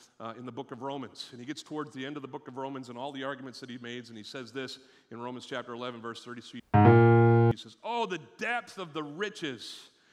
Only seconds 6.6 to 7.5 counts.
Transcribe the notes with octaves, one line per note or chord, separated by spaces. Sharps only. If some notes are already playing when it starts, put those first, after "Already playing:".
G#2
A#2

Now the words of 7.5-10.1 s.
He says, Oh, the depth of the riches